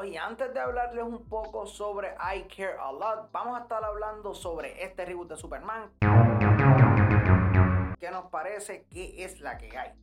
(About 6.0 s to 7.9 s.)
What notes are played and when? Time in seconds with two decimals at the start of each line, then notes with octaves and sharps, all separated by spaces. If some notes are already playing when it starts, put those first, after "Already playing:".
6.02 G#2
6.13 A#2
6.41 G#2
6.59 C#3
6.69 C3
6.78 A#2
6.83 G#2
6.97 G#2
7.11 G#2
7.25 F#2
7.54 F#2